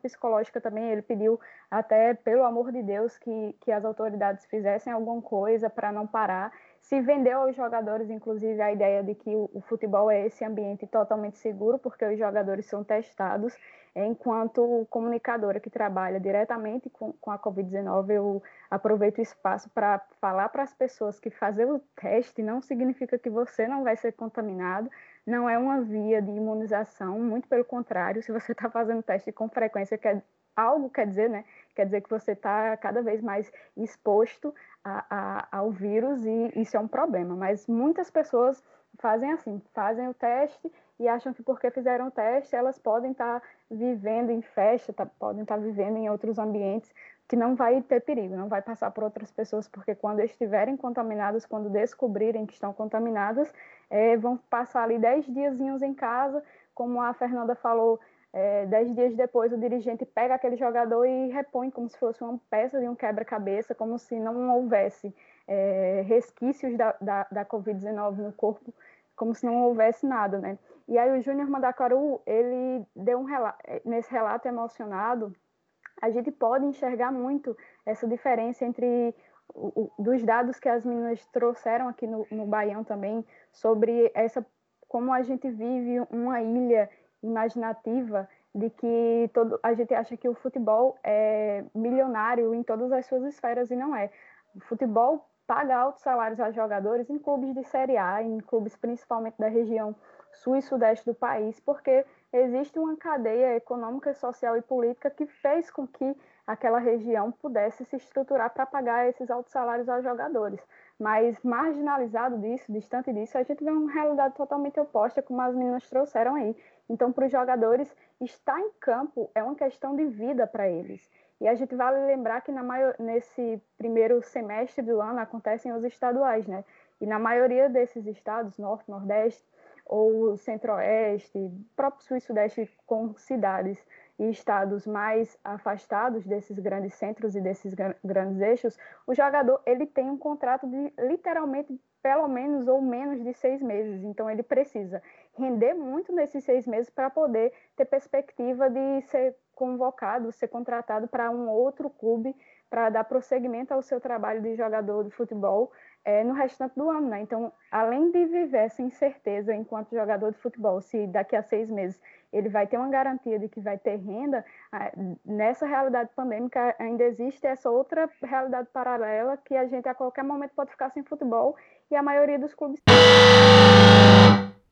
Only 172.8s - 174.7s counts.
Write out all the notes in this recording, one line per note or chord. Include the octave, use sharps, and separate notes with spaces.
G#2 B4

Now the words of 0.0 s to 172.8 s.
psicológica também. Ele pediu, até pelo amor de Deus, que, que as autoridades fizessem alguma coisa para não parar. Se vendeu aos jogadores, inclusive, a ideia de que o, o, futebol é esse ambiente totalmente seguro, porque os jogadores são testados. Enquanto comunicadora que trabalha diretamente com, com a Covid-19, eu aproveito o espaço para falar para as pessoas que fazer o teste não significa que você não vai ser contaminado não é uma via de imunização, muito pelo contrário, se você está fazendo teste com frequência, quer, algo quer dizer, né? Quer dizer que você está cada vez mais exposto a, a, ao vírus e isso é um problema. Mas muitas pessoas fazem assim, fazem o teste e acham que porque fizeram o teste elas podem estar tá vivendo em festa, tá, podem estar tá vivendo em outros ambientes que não vai ter perigo, não vai passar por outras pessoas, porque quando estiverem contaminadas, quando descobrirem que estão contaminadas, é, vão passar ali 10 diazinhos em casa, como a Fernanda falou, é, dez dias depois o dirigente pega aquele jogador e repõe como se fosse uma peça de um quebra-cabeça, como se não houvesse é, resquícios da, da, da Covid-19 no corpo, como se não houvesse nada, né? E aí o Júnior Mandacaru, ele deu um relato, nesse relato emocionado, a gente pode enxergar muito essa diferença entre o, o, dos dados que as meninas trouxeram aqui no, no Baião também, sobre essa como a gente vive uma ilha imaginativa de que todo, a gente acha que o futebol é milionário em todas as suas esferas e não é. O futebol paga altos salários a jogadores em clubes de Série A, em clubes principalmente da região sul e sudeste do país, porque existe uma cadeia econômica, social e política que fez com que aquela região pudesse se estruturar para pagar esses altos salários aos jogadores. Mas marginalizado disso, distante disso, a gente vê uma realidade totalmente oposta, como as meninas trouxeram aí. Então, para os jogadores, estar em campo é uma questão de vida para eles. E a gente vale lembrar que maior, nesse primeiro semestre do ano acontecem os estaduais, né? E na maioria desses estados, Norte, Nordeste ou Centro-Oeste, próprio Sul e Sudeste com cidades e estados mais afastados desses grandes centros e desses grandes eixos, o jogador ele tem um contrato de literalmente pelo menos ou menos de seis meses. Então ele precisa render muito nesses seis meses para poder ter perspectiva de ser convocado, ser contratado para um outro clube para dar prosseguimento ao seu trabalho de jogador de futebol é, no restante do ano, né? Então, além de viver essa incerteza enquanto jogador de futebol, se daqui a seis meses ele vai ter uma garantia de que vai ter renda, nessa realidade pandêmica ainda existe essa outra realidade paralela que a gente a qualquer momento pode ficar sem futebol e a maioria dos clubes